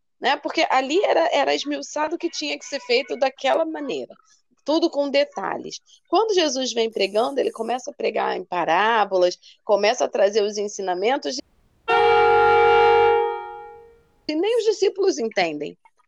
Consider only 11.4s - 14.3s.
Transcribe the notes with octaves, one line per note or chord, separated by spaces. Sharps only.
F#4 G#4 A#4